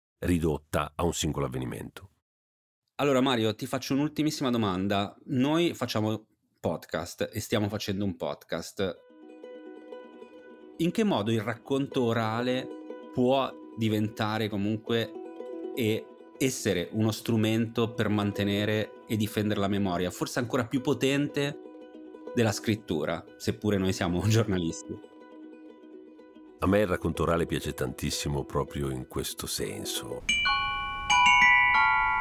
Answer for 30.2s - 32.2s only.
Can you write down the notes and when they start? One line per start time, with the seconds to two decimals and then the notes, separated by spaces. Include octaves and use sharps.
30.29 D7 F#7
30.45 G#5 C#6 F#6
31.10 G#5 B5 F#6 D7 F#7
31.26 C#7 F7
31.42 B6 D7
31.74 A5 C#6 F6